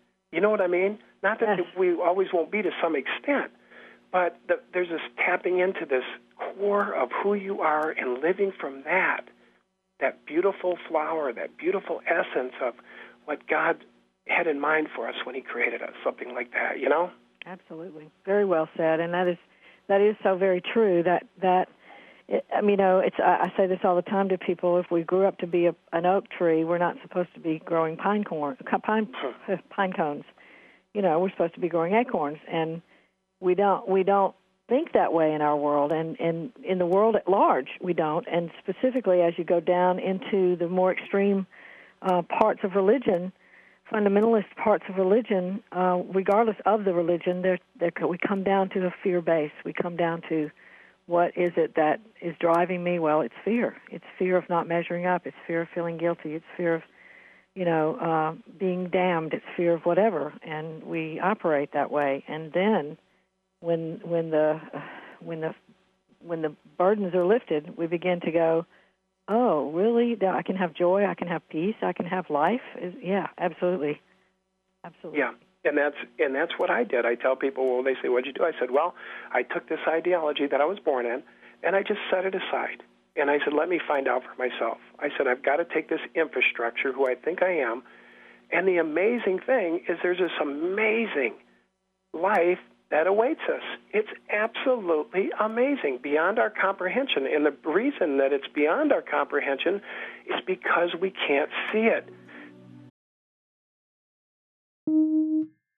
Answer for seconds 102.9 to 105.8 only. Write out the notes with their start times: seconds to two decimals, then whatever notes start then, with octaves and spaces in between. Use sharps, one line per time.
104.87 D#4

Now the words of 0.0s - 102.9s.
You know what I mean? Not that yes. we always won't be to some extent, but the, there's this tapping into this core of who you are and living from that, that beautiful flower, that beautiful essence of what God had in mind for us when He created us, something like that, you know? Absolutely, very well said, and that is that is so very true. That that it, I mean, you know, it's I, I say this all the time to people. If we grew up to be a, an oak tree, we're not supposed to be growing pine corn, uh, pine pine cones. You know, we're supposed to be growing acorns, and we don't we don't think that way in our world and, and in the world at large we don't. And specifically as you go down into the more extreme uh, parts of religion fundamentalist parts of religion uh, regardless of the religion they're, they're, we come down to a fear base. We come down to what is it that is driving me? Well it's fear. It's fear of not measuring up. It's fear of feeling guilty. It's fear of you know uh, being damned. It's fear of whatever. And we operate that way. And then when when the when the when the burdens are lifted, we begin to go, oh, really? I can have joy. I can have peace. I can have life. Yeah, absolutely, absolutely. Yeah, and that's and that's what I did. I tell people, well, they say, what'd you do? I said, well, I took this ideology that I was born in, and I just set it aside. And I said, let me find out for myself. I said, I've got to take this infrastructure, who I think I am, and the amazing thing is there's this amazing life that awaits us. It's absolutely amazing, beyond our comprehension. And the reason that it's beyond our comprehension is because we can't see it.